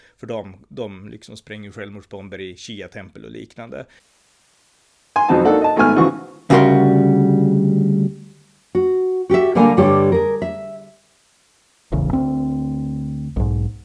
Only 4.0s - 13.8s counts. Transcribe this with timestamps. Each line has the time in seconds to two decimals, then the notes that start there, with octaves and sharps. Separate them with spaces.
5.16 G#5 C6
5.29 B1 F2 C4 F#4 A5
5.45 A#3 D4 D#4 F#4 A4 F#5
5.62 D#5 A5
5.76 G#1 A3 B3 G#5 F6
5.96 C#3 E3 F3 F#4 C#6
6.50 D2 C#3 G3 F#4 A#4 C6
8.75 F#4
9.30 F#4 G4 A4 E5
9.55 D3 G3 A#3 A4 A#4 G#5
9.77 G2 D3 G3 G4 A4 C#5
10.12 G#4 A#4
10.42 E5
11.92 D1 A1 E2 C#3
12.13 D2 C4
13.36 B1 G#2